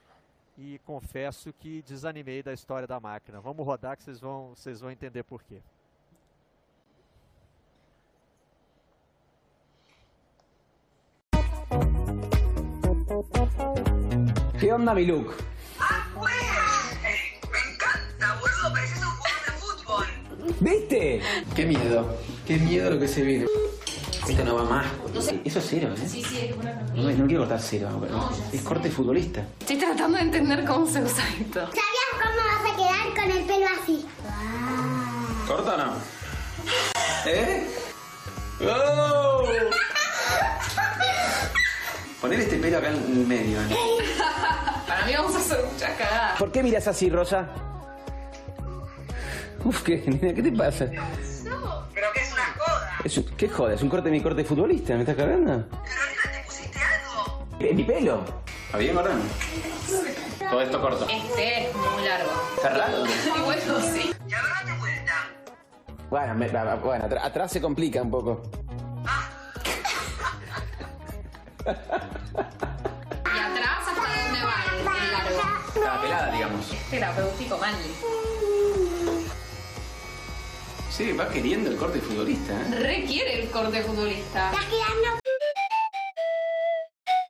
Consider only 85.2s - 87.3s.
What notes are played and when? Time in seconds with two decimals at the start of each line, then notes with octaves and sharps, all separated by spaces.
85.26 C5
85.40 D5
85.56 G5
85.70 A5
85.93 G5
86.17 E5
87.07 F#5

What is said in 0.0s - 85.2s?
e confesso que desanimei da história da máquina. Vamos rodar que vocês vão, vocês vão entender por quê. Que onda, mi? ¿Viste? Qué miedo. Qué miedo lo que se viene. Esto no va más. No sé. Eso es cero, ¿eh? Sí, sí, es una no, no quiero cortar cero. No, es corte futbolista. Estoy tratando de entender cómo se usa esto. ¿Sabías cómo vas a quedar con el pelo así? ¿Corta o no? ¿Eh? ¡Oh! Poner este pelo acá en el medio, ¿eh? Para mí vamos a hacer muchas cagadas. ¿Por qué miras así, Rosa? Uf, ¿qué, ¿qué te pasa? No, pero que es una joda. Es ¿Qué joda? ¿Es un corte de mi corte futbolista? ¿Me estás cargando? Pero arriba te pusiste algo. ¿En mi pelo? ¿Está bien, Marrano? Todo esto corto. Este es muy largo. ¿Está largo? Y bueno, sí. Y ahora date vuelta. Bueno, me, bueno atrás se complica un poco. Ah. ¿Y atrás hasta dónde va el, largo? La pelada, digamos. Terapéutico, Manly. Sí, va queriendo el corte futbolista, ¿eh? Requiere el corte futbolista. Estás quedando